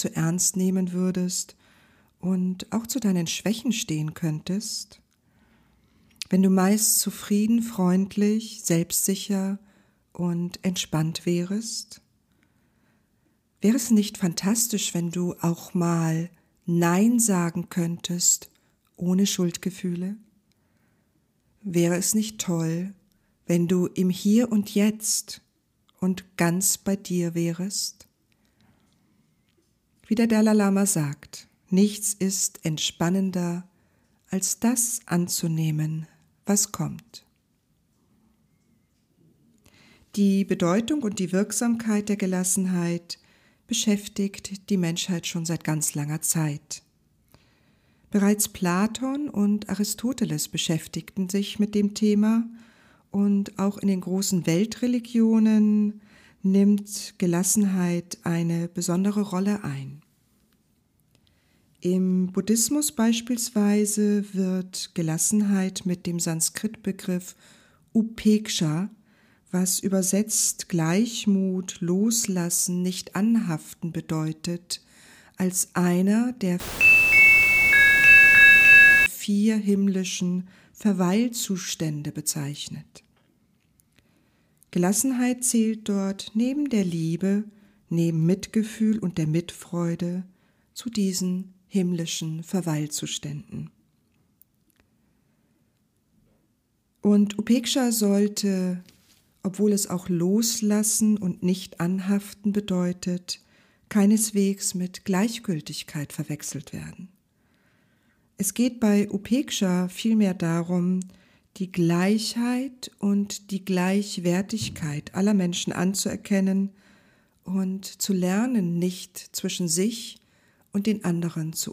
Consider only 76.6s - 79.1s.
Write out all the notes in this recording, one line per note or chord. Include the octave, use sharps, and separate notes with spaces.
E7
C#7
E7
G#6
E7
G#6
E7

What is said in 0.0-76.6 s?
zu ernst nehmen würdest und auch zu deinen Schwächen stehen könntest? wenn du meist zufrieden, freundlich, selbstsicher und entspannt wärest? Wäre es nicht fantastisch, wenn du auch mal Nein sagen könntest, ohne Schuldgefühle? Wäre es nicht toll, wenn du im Hier und Jetzt und ganz bei dir wärest? Wie der Dalai Lama sagt, nichts ist entspannender, als das anzunehmen, was kommt. Die Bedeutung und die Wirksamkeit der Gelassenheit beschäftigt die Menschheit schon seit ganz langer Zeit. Bereits Platon und Aristoteles beschäftigten sich mit dem Thema und auch in den großen Weltreligionen nimmt Gelassenheit eine besondere Rolle ein. Im Buddhismus beispielsweise wird Gelassenheit mit dem Sanskrit-Begriff Upeksha was übersetzt Gleichmut, Loslassen, nicht anhaften bedeutet, als einer der